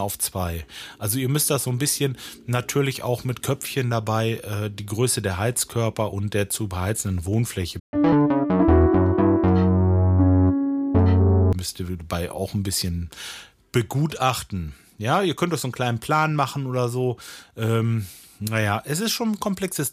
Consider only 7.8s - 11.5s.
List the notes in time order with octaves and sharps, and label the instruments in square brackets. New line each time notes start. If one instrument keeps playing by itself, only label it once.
[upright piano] D4
[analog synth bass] E3
D3
C#3
F#2
[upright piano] E4
[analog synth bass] E2 [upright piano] F#4
[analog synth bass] F#2 [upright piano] F#4
[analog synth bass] G2 [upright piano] E4
[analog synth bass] F#2
[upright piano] C#4
[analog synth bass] F#2 [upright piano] A3
[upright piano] G3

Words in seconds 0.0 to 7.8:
auf zwei. Also ihr müsst das so ein bisschen natürlich auch mit Köpfchen dabei, äh, die Größe der Heizkörper und der zu beheizenden Wohnfläche